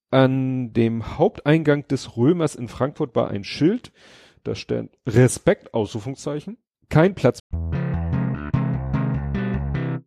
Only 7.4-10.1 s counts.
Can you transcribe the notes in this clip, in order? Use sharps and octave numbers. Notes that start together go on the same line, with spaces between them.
E2
C#3 F3
E2
C3 F3 G#3
D2
C3 E3 G#3
C2
C3 D#3 G#3
C#2
B2 G3
C#2
C3 E3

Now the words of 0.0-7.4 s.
an dem Haupteingang des Römers in Frankfurt war ein Schild, da stand Respekt, Ausrufungszeichen, kein Platz